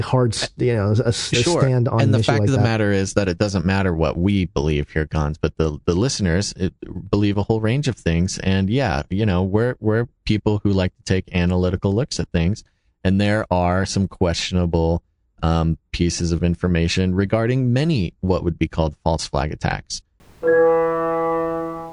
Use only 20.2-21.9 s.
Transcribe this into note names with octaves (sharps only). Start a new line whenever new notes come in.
E3 B4 G#6